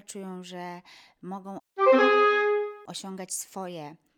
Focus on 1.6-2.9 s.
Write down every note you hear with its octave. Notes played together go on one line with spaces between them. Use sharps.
G4
C5
C4
G#4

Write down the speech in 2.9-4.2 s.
osiągać swoje,